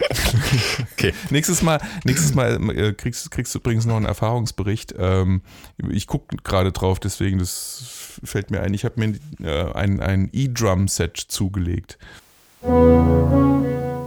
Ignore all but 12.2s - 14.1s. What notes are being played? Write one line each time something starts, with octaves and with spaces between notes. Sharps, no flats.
E2 C#3 B3
C#4
B3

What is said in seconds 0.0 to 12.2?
Okay. Nächstes Mal, nächstes Mal äh, kriegst, kriegst du übrigens noch einen Erfahrungsbericht. Ähm, ich gucke gerade drauf, deswegen, das fällt mir ein. Ich habe mir äh, ein, ein E-Drum-Set zugelegt.